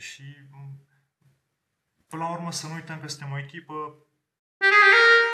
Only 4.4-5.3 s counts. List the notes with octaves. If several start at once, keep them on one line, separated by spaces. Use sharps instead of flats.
G4
G#4
G4
A#4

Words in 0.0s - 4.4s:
Și m, până la urmă să nu uităm că suntem o echipă,